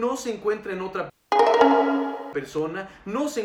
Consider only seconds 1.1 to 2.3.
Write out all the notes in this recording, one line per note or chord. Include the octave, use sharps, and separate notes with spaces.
G#4
A#4
E5
A#4
C#4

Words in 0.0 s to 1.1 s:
no se encuentra en otra